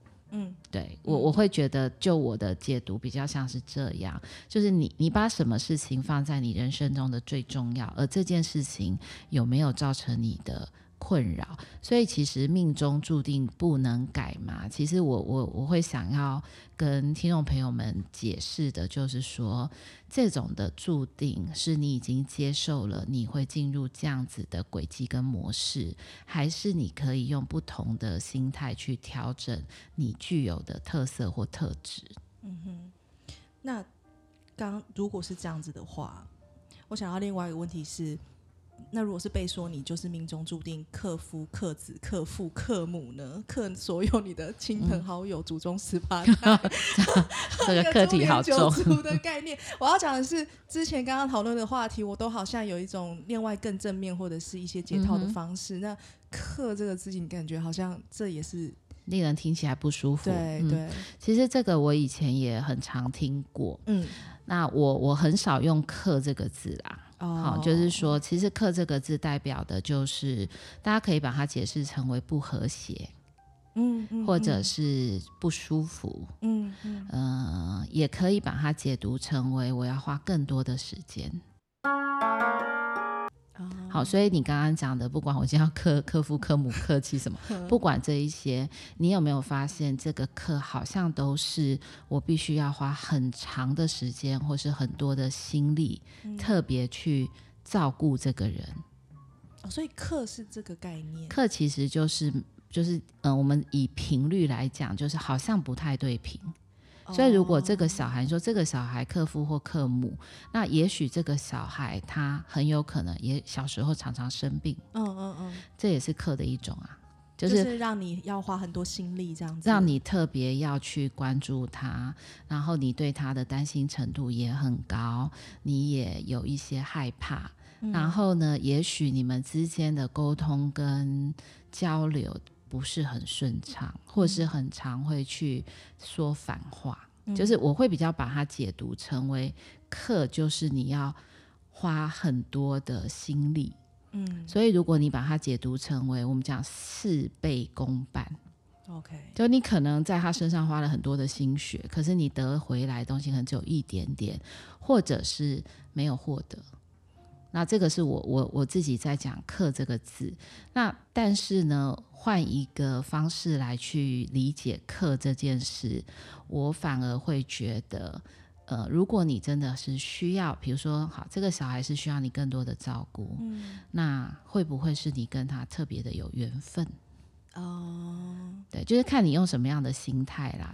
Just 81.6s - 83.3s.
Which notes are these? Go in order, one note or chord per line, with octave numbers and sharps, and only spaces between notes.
C#4
A3
A#3
D5
G#4